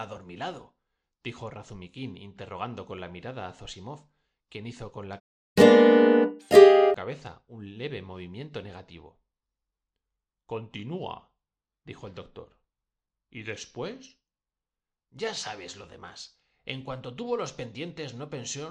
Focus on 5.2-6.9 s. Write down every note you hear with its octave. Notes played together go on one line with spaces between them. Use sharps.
G#3 A#3 B3 D4
G4 G#4 D#5 F5